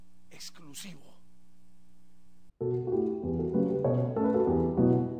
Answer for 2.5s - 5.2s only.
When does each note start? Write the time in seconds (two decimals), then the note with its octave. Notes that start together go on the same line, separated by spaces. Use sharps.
2.61 B2 F#4 A4
2.87 F#4
2.92 A3 E4 G4
3.22 E2 G4
3.39 F#4 A4
3.54 C#3 F#3 A3 G4 B4
3.70 G4 B4
3.84 B2 A4 C#5
4.16 A3 C#4 A4
4.24 B4
4.34 F#4 A4
4.47 E2 G4
4.77 B2 F#3 B3 E4 F#4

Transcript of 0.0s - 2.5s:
exclusivo.